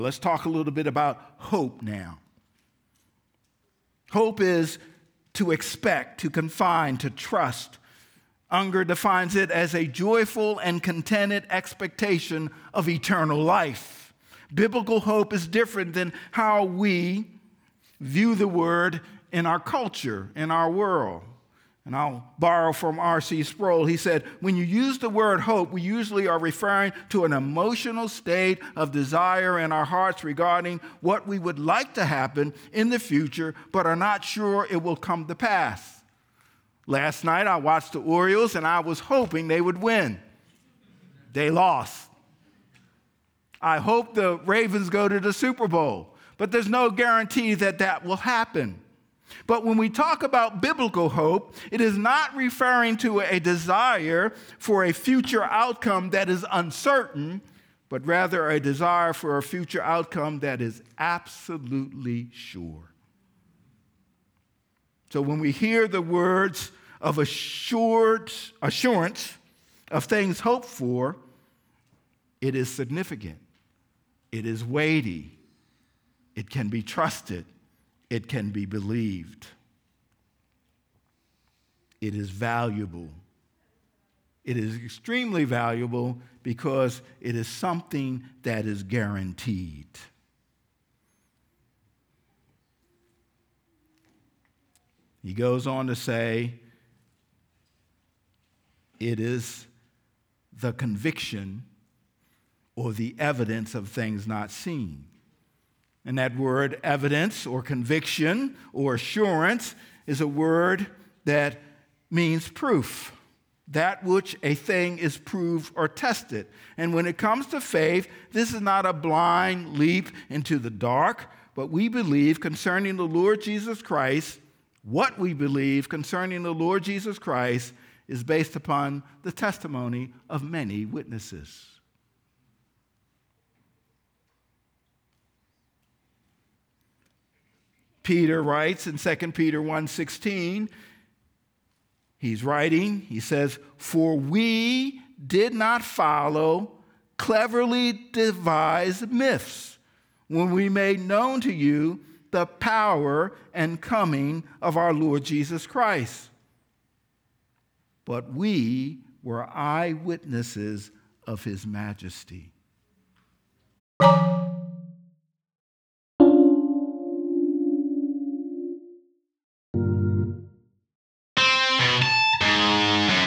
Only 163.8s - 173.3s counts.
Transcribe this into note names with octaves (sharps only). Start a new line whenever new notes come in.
D#3 F3 C#5 G#5 A#5 D6
C#4 D4 F4
G2 A#2 D3 G3 A#3 F4
C4
B2
A5
G#2
F#2